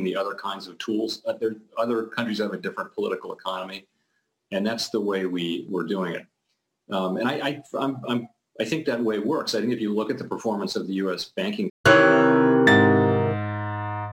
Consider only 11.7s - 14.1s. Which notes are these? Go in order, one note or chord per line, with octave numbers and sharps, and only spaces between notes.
C3 D#3 E3 C#5 F#6
G#2 A6